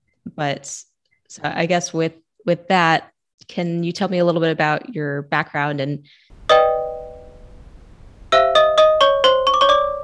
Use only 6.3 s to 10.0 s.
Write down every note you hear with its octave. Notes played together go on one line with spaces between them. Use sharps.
B4 D5 D#5 G5 D#6
G4 C5 E5 F5 E6
D#5 D#6
D#5 D#6
C#5 C#6
C5 C6
C#6
D6
C#5 C#6
D5 D6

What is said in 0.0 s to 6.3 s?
but so i guess with with that can you tell me a little bit about your background and